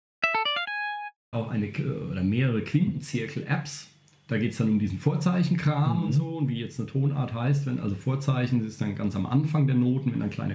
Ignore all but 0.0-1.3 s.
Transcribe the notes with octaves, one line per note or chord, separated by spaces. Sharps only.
E5
A4
D5
F5
G#5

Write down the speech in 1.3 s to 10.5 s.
auch eine oder mehrere Quintenzirkel-Apps. Da geht es dann um diesen Vorzeichenkram und so und wie jetzt eine Tonart heißt. Wenn also Vorzeichen ist dann ganz am Anfang der Noten, wenn dann kleine